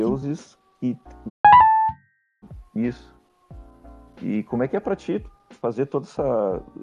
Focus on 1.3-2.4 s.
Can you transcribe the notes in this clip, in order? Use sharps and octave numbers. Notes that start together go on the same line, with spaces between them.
G#5
B5
A5